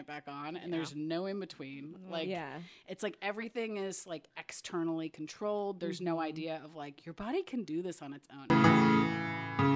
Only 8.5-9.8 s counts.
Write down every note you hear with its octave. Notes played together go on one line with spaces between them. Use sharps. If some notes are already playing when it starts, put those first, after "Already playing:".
Already playing: A2 C#3 E3
E3
C#3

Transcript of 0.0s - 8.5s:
it back on and there's no in between. Mm, like Yeah. it's like everything is like externally controlled. There's no mm-hmm. idea of like your body can do this on its own.